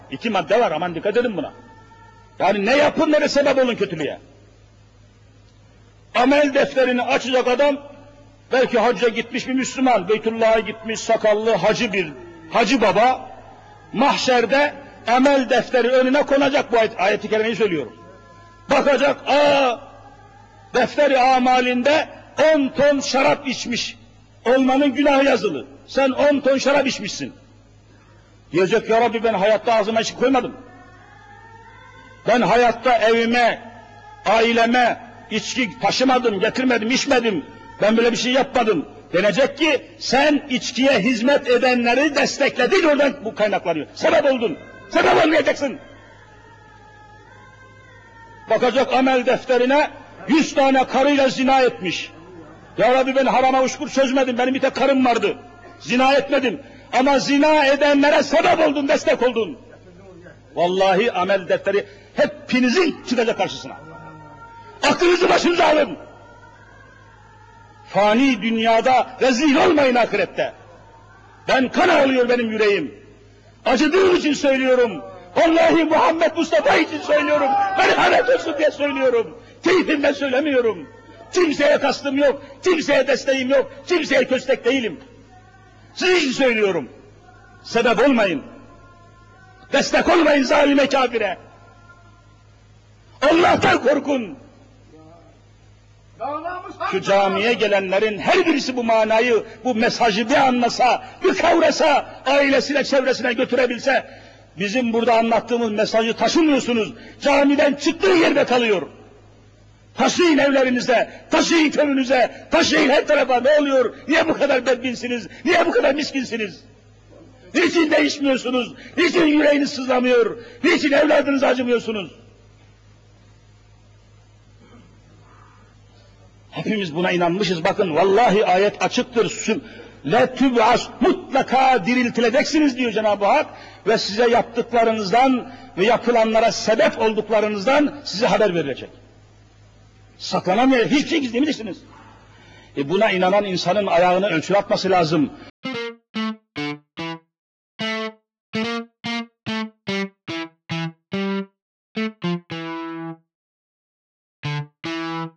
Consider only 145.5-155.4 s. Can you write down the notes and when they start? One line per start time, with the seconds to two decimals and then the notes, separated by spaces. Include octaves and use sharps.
145.65 C4
145.74 A#3
146.16 A3
146.58 D3
146.99 E3
147.81 A3
148.55 A3
148.64 A#3
149.06 A#3
149.48 A3
149.88 G3
150.30 E3
150.71 E3
151.13 G3
151.97 A3
152.24 F3
152.52 E3
154.45 D3
154.86 E3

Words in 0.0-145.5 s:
İki madde var aman dikkat edin buna. Yani ne yapın ne de sebep olun kötülüğe. Amel defterini açacak adam belki hacca gitmiş bir Müslüman, Beytullah'a gitmiş sakallı hacı bir hacı baba mahşerde amel defteri önüne konacak bu ayet, ayeti kerimeyi söylüyorum. Bakacak, aa defteri amalinde 10 ton şarap içmiş. Olmanın günahı yazılı. Sen 10 ton şarap içmişsin. Diyecek ya Rabbi ben hayatta ağzıma içki koymadım. Ben hayatta evime, aileme içki taşımadım, getirmedim, içmedim. Ben böyle bir şey yapmadım. Denecek ki sen içkiye hizmet edenleri destekledin oradan bu kaynaklanıyor. Sebep oldun. Sebep olmayacaksın. Bakacak amel defterine yüz tane karıyla zina etmiş. Ya Rabbi ben harama uçkur çözmedim. Benim bir tek karım vardı. Zina etmedim. Ama zina edenlere sebep oldun, destek oldun. Vallahi amel defteri hepinizin çıkacak karşısına. Aklınızı başınıza alın. Fani dünyada rezil olmayın ahirette. Ben kan ağlıyor benim yüreğim. Acıdığım için söylüyorum. Vallahi Muhammed Mustafa için söylüyorum. Merhamet olsun diye söylüyorum. Keyfimden söylemiyorum. Kimseye kastım yok, kimseye desteğim yok, kimseye köstek değilim. Sizin için söylüyorum. Sebep olmayın. Destek olmayın zalime kafire. Allah'tan korkun. Şu camiye gelenlerin her birisi bu manayı, bu mesajı bir anlasa, bir kavrasa, ailesine, çevresine götürebilse, bizim burada anlattığımız mesajı taşımıyorsunuz. Camiden çıktığı yerde kalıyor. Taşıyın evlerinize, taşıyın köyünüze, taşıyın her tarafa ne oluyor? Niye bu kadar bedbinsiniz? Niye bu kadar miskinsiniz? Niçin değişmiyorsunuz? Niçin yüreğiniz sızlamıyor? Niçin evladınızı acımıyorsunuz? Hepimiz buna inanmışız. Bakın vallahi ayet açıktır. Le tüb'as mutlaka diriltileceksiniz diyor Cenab-ı Hak ve size yaptıklarınızdan ve yapılanlara sebep olduklarınızdan size haber verilecek. Saklanamıyor. Hiçbir şey gizlemeyeceksiniz. E buna inanan insanın ayağını ölçülü atması lazım.